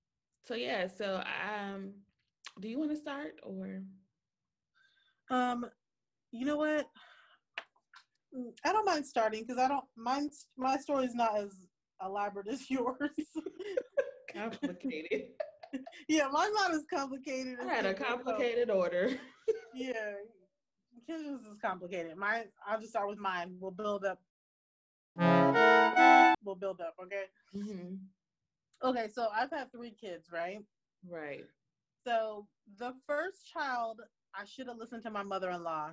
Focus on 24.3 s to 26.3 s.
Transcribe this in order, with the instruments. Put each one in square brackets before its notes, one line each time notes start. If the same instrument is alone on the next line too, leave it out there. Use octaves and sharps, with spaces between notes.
[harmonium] C#3 C#4 E4 [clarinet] F3
[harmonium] A3 E4 A#5 [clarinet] A#4 [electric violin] F#5
[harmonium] C4 E5 [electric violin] E4 A5 [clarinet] F#5